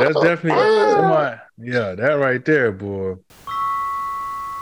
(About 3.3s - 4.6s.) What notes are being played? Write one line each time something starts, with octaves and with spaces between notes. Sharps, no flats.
C#6 E6 B6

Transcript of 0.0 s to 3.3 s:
That's definitely somebody. Yeah, that right there, boy.